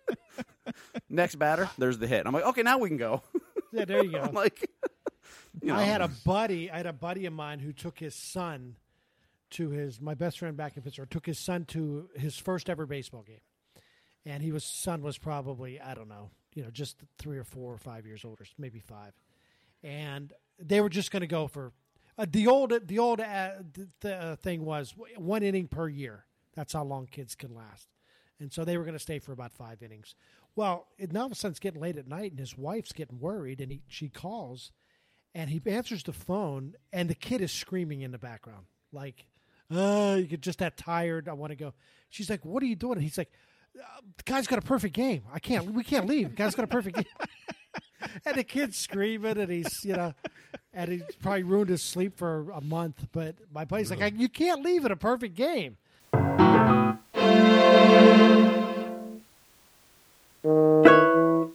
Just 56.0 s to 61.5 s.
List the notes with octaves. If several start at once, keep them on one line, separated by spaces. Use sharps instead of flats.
G1 F#2
A2 E3 F#3
C3 A3 E4 G#4 A4
A2 B3 F#4 D#6
G3 A3 F4 C5
D#3
E4 B4 C#5
E3